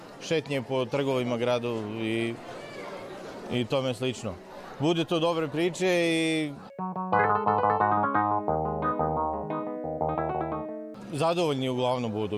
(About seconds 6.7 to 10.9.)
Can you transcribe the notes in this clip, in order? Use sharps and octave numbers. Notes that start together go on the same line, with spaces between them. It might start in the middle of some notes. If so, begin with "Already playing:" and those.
Already playing: C#5
F#3
F#3
G#2 B4
G#4
A4
G#3
A4
G#2 A4
B4
G#2
A4
G#2 F#4
D#4
G#3
C#4
G#2 D#4
G#3
D#2
G#3
B3 D#4
D#2
D#3
G#3
B3 D#4
B3
D#2
D#2
D#4
D#2 E4
F#4
D#2
E4
A3 D#4
A3